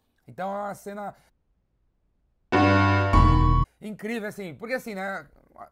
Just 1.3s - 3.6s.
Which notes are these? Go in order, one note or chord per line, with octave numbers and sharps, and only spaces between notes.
G2 F#4
E1 D#3 B5 C#6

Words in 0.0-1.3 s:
Então é uma cena